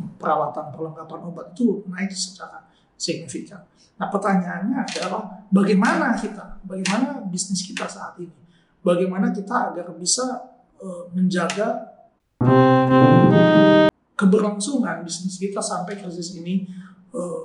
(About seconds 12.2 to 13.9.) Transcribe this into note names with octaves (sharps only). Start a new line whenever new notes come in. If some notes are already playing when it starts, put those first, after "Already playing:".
B2
C3 C4
C3 C4
B2 D3
D3 F3
D#3 G3
F3 G#3 D#4
D#3 G3